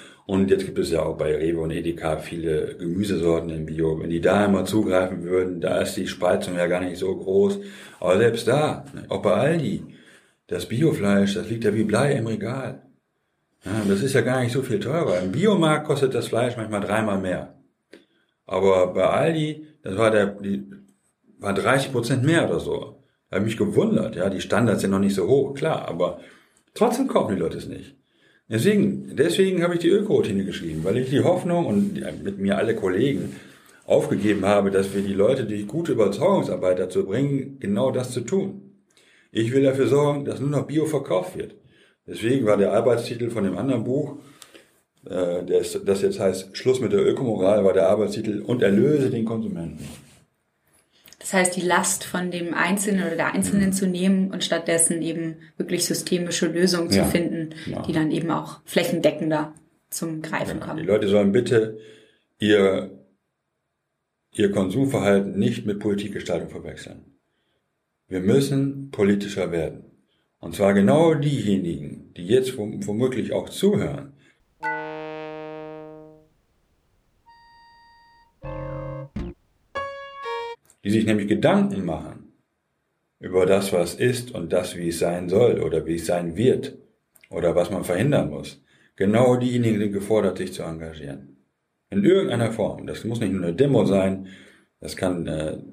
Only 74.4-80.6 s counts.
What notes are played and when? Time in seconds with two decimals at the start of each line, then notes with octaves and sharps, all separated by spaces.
74.63 D#3 A5 F#6 B6
77.27 A#5
78.43 F1 C#3 D#4 C5 C#5 A5
79.16 B1 F3 D4 F4
79.75 C#5 C#6
80.23 A#4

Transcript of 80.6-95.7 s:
die sich nämlich Gedanken machen über das, was ist und das, wie es sein soll oder wie es sein wird oder was man verhindern muss. Genau diejenigen sind gefordert, sich zu engagieren. In irgendeiner Form. Das muss nicht nur eine Demo sein, das kann äh,